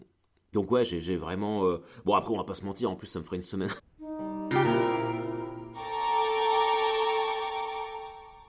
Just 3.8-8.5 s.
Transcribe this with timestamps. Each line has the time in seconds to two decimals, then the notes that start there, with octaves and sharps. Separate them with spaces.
3.99 D#4
4.19 G3
4.51 C#3 F4 G4
4.65 A#2 C4 E4 A#4
5.78 A4 G5 A#5 C#6 D6